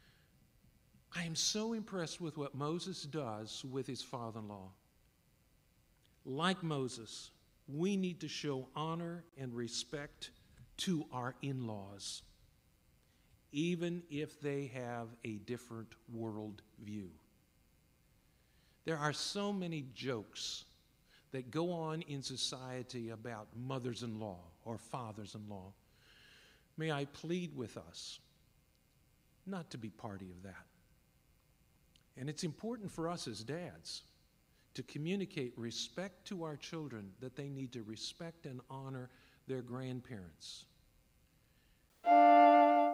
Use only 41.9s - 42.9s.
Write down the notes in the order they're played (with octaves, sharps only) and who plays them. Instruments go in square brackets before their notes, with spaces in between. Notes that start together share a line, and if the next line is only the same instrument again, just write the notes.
[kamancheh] D4 F5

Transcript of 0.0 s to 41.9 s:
I am so impressed with what Moses does with his father in law. Like Moses, we need to show honor and respect to our in laws, even if they have a different world view. There are so many jokes that go on in society about mothers in law or fathers in law. May I plead with us not to be party of that. And it's important for us as dads to communicate respect to our children that they need to respect and honor their grandparents.